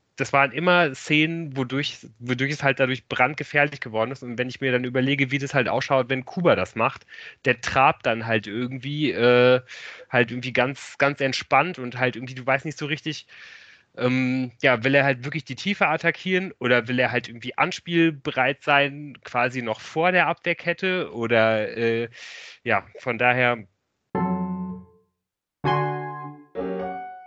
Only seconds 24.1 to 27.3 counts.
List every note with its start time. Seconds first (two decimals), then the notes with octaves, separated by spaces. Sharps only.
24.15 F2 F#3 A4 C6
25.64 D3 F#4 G#5 C6
26.55 F#3 A#3 C#4 G4
26.79 F#5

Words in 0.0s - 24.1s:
das waren immer Szenen, wodurch, wodurch es halt dadurch brandgefährlich geworden ist. Und wenn ich mir dann überlege, wie das halt ausschaut, wenn Kuba das macht, der trabt dann halt irgendwie, äh, halt irgendwie ganz, ganz entspannt und halt irgendwie, du weißt nicht so richtig, ähm, ja, will er halt wirklich die Tiefe attackieren oder will er halt irgendwie anspielbereit sein, quasi noch vor der Abwehrkette oder äh, ja, von daher